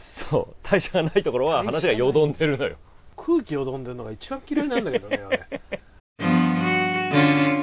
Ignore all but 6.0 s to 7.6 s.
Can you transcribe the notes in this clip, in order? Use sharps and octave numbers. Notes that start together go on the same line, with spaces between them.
G2 F3 B3
F#4
D3 C#4 F4